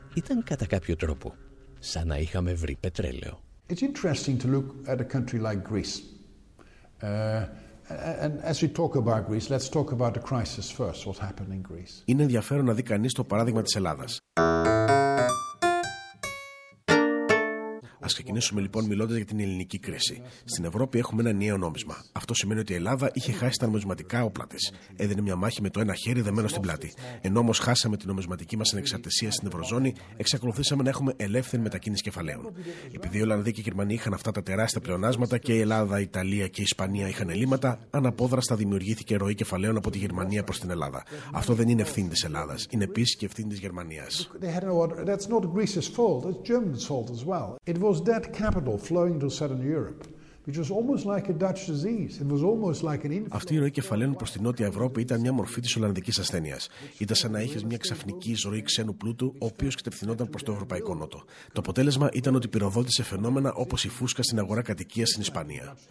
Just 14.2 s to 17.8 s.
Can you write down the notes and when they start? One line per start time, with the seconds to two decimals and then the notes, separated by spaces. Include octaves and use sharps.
14.37 E2
14.65 A2
14.88 C#3
15.18 B2
15.29 D6
15.62 F4
15.84 G5
16.24 C#5
16.88 A#3 D4 A#4 A#5
17.29 A3 A4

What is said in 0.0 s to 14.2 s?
ήταν κατά κάποιο τρόπο σαν να είχαμε βρει πετρέλαιο. It's interesting to look at a country like Greece. Uh, είναι ενδιαφέρον να δει κανείς το παράδειγμα της Ελλάδας.